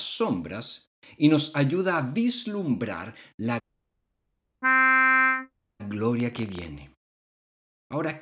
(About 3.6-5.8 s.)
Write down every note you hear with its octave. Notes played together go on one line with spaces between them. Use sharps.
C4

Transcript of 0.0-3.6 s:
sombras y nos ayuda a vislumbrar la